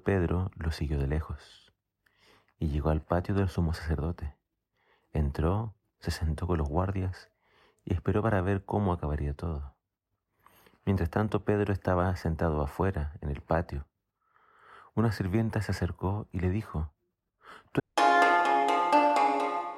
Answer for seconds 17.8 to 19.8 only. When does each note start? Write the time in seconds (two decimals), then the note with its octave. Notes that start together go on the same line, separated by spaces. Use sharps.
17.98 C#3 F4
18.22 F3
18.45 C#3
18.68 F3
18.93 D4
19.16 C#3
19.40 F3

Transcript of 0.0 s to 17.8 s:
Pedro lo siguió de lejos y llegó al patio del sumo sacerdote. Entró, se sentó con los guardias y esperó para ver cómo acabaría todo. Mientras tanto, Pedro estaba sentado afuera, en el patio. Una sirvienta se acercó y le dijo, Tú